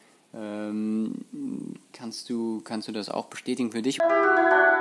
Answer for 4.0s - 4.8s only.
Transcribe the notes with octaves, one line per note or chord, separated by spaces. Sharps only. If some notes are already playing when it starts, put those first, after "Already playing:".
Already playing: E4
G4
F#4
E4
D4 F#4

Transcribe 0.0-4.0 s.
Ähm, kannst, du, kannst du das auch bestätigen für dich?